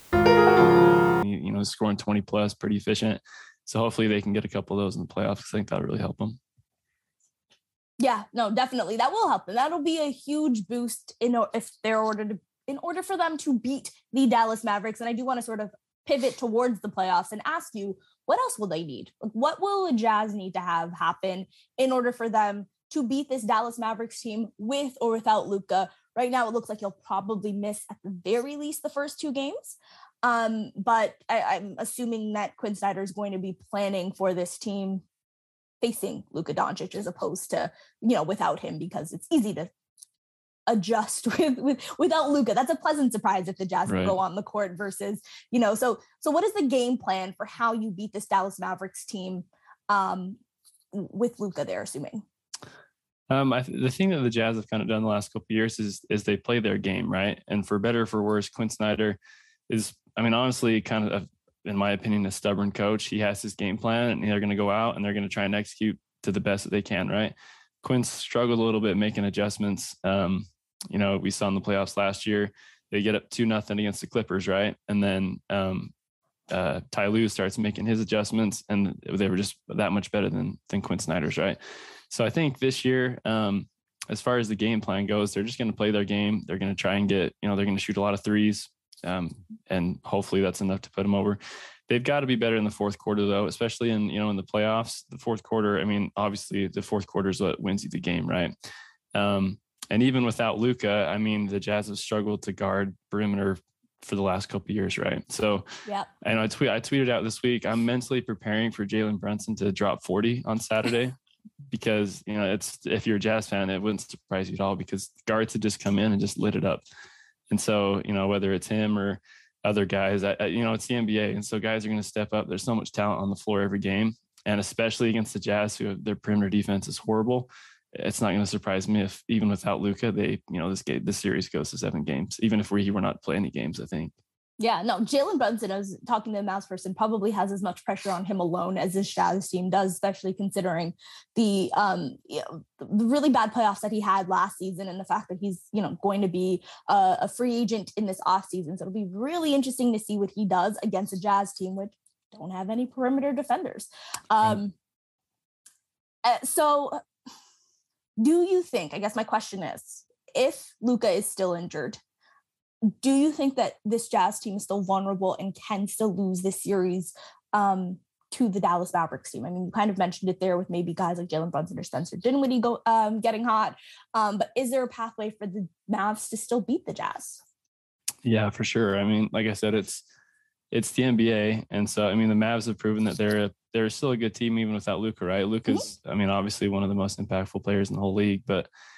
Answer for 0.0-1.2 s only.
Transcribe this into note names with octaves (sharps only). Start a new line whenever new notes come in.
G#1 F4
A#4
G#4
F#4
C#3 F3 F4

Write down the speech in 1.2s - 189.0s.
He, you know, scoring twenty plus, pretty efficient so hopefully they can get a couple of those in the playoffs. I think that'll really help them. Yeah, no, definitely that will help them. That'll be a huge boost in if they're ordered in order for them to beat the Dallas Mavericks. And I do want to sort of pivot towards the playoffs and ask you, what else will they need? Like, What will the Jazz need to have happen in order for them to beat this Dallas Mavericks team with or without Luka? Right now, it looks like he'll probably miss at the very least the first two games. Um, but I, am assuming that Quinn Snyder is going to be planning for this team facing Luka Doncic as opposed to, you know, without him because it's easy to adjust with, with without Luka. That's a pleasant surprise if the Jazz right. go on the court versus, you know, so so what is the game plan for how you beat this Dallas Mavericks team um, with Luka there, assuming? Um, I, the thing that the Jazz have kind of done the last couple years is is they play their game right, and for better for worse, Quinn Snyder is I mean, honestly, kind of, in my opinion, a stubborn coach. He has his game plan and they're going to go out and they're going to try and execute to the best that they can, right? Quinn struggled a little bit making adjustments. Um, you know, we saw in the playoffs last year, they get up two nothing against the Clippers, right? And then um, uh, Ty Lue starts making his adjustments, and they were just that much better than than Quinn Snyder's, right? So I think this year, um, as far as the game plan goes, they're just going to play their game. They're going to try and get, you know, they're going to shoot a lot of threes. Um, and hopefully that's enough to put them over. They've got to be better in the fourth quarter though, especially in you know in the playoffs. The fourth quarter, I mean, obviously the fourth quarter is what wins you the game, right? Um, and even without Luka, I mean, the Jazz have struggled to guard perimeter for the last couple years, right? So, yeah. And I tweet, I tweeted out this week. I'm mentally preparing for Jalen Brunson to drop 40 on Saturday because you know it's if you're a Jazz fan, it wouldn't surprise you at all because guards had just come in and just lit it up. And so, you know, whether it's him or other guys, I, you know, it's the NBA. And so guys are going to step up. There's so much talent on the floor every game. and especially against the Jazz, who have, their perimeter defense is horrible. It's not going to surprise me if even without Luka, they you know this game this series goes to seven games. Even if we were not playing any games, I think. Yeah, no, Jalen Brunson, I was talking to the Mavs person, probably has as much pressure on him alone as this Jazz team does, especially considering the um you know, the really bad playoffs that he had last season and the fact that he's, you know, going to be a, a free agent in this off season. So it'll be really interesting to see what he does against a Jazz team, which don't have any perimeter defenders. Um, mm. So do you think, I guess my question is, if Luka is still injured, do you think that this Jazz team is still vulnerable and can still lose this series um, to the Dallas Mavericks team? I mean, you kind of mentioned it there with maybe guys like Jalen Brunson or Spencer Dinwiddie go um, getting hot. Um, but is there a pathway for the Mavs to still beat the Jazz? Yeah, for sure. I mean, like I said, it's it's the NBA, and so I mean, the Mavs have proven that they're a, they're still a good team even without Luka, Right? Luka's, mm-hmm. I mean, obviously one of the most impactful players in the whole league, but